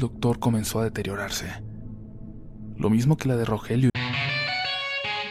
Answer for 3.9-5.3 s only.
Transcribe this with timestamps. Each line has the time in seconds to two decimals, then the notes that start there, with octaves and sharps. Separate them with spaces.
3.96 B2
4.14 C#3
4.29 D5
4.48 F#5
4.65 C#5
5.05 G#3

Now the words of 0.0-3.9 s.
doctor comenzó a deteriorarse, lo mismo que la de Rogelio